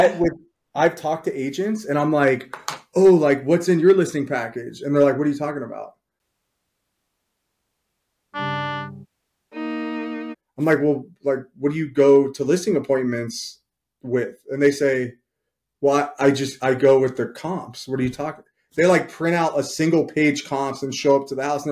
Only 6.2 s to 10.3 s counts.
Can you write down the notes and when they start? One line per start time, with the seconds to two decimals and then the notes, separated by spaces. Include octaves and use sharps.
8.35 G2 C#3 G3 D4
9.53 A#3 D#4